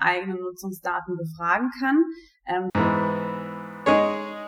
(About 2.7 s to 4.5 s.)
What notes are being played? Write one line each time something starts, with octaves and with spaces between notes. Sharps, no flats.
G#2 E3 B3
G#3 D#4 G#4 C#5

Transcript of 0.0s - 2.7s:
eigenen Nutzungsdaten befragen kann. Ähm,